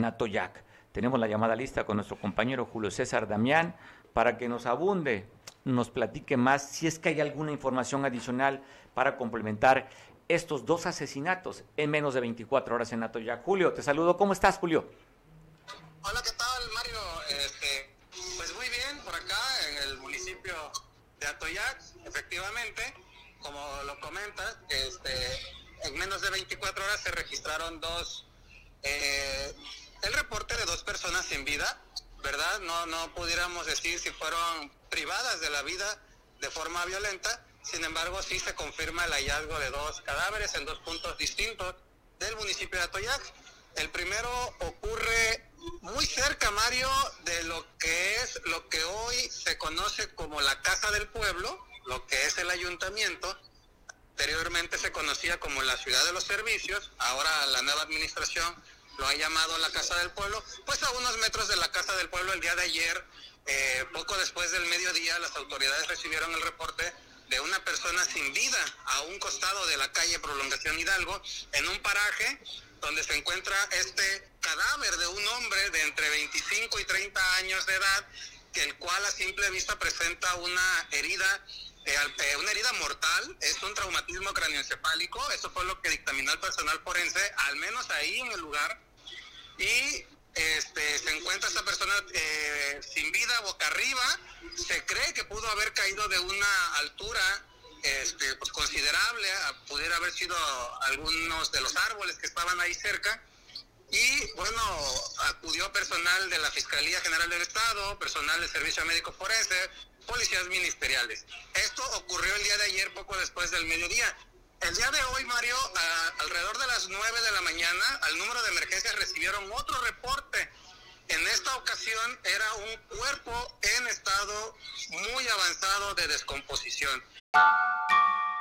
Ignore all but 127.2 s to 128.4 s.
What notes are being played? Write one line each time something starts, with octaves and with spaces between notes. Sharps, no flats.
F#5 A5 D6 F6 F#6
C#6 D6 A#6 D7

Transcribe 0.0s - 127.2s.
Atoyac. Tenemos la llamada lista con nuestro compañero Julio César Damián para que nos abunde, nos platique más si es que hay alguna información adicional para complementar estos dos asesinatos en menos de 24 horas en Atoyac. Julio, te saludo. ¿Cómo estás, Julio? Hola, ¿qué tal, Mario? Este, pues muy bien, por acá en el municipio de Atoyac, efectivamente como lo comentas, este, en menos de 24 horas se registraron dos, eh, el reporte de dos personas sin vida, ¿verdad? No, no pudiéramos decir si fueron privadas de la vida de forma violenta, sin embargo sí se confirma el hallazgo de dos cadáveres en dos puntos distintos del municipio de Atoyac. El primero ocurre muy cerca, Mario, de lo que es lo que hoy se conoce como la Casa del Pueblo, lo que es el ayuntamiento, anteriormente se conocía como la ciudad de los servicios, ahora la nueva administración lo ha llamado la Casa del Pueblo, pues a unos metros de la Casa del Pueblo el día de ayer, eh, poco después del mediodía, las autoridades recibieron el reporte de una persona sin vida a un costado de la calle Prolongación Hidalgo, en un paraje donde se encuentra este cadáver de un hombre de entre 25 y 30 años de edad, que el cual a simple vista presenta una herida eh, eh, una herida mortal, es un traumatismo craneoencefálico, eso fue lo que dictaminó el personal forense, al menos ahí en el lugar, y este, se encuentra esta persona eh, sin vida, boca arriba. Se cree que pudo haber caído de una altura este, pues, considerable, pudiera haber sido algunos de los árboles que estaban ahí cerca. Y bueno, acudió personal de la Fiscalía General del Estado, personal del Servicio Médico Forense, policías ministeriales. Esto ocurrió el día de ayer, poco después del mediodía. El día de hoy, Mario, alrededor de las 9 de la mañana, al número de emergencias recibieron otro reporte. En esta ocasión era un cuerpo en estado muy avanzado de descomposición.